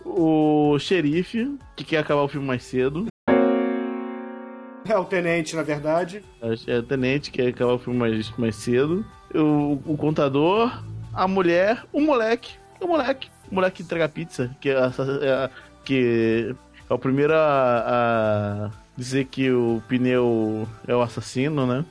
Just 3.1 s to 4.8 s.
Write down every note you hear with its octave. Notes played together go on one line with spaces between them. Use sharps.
A#3 C4 F#4 C#5